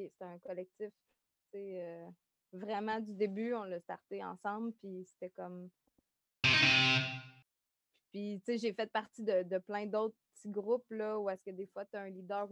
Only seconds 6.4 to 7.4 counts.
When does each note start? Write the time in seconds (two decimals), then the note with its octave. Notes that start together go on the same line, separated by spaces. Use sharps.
6.44 C3
6.53 D#4
6.62 C3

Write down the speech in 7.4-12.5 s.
Puis, tu sais, j'ai fait partie de, de plein d'autres petits groupes, là, où est-ce que des fois, tu as un leader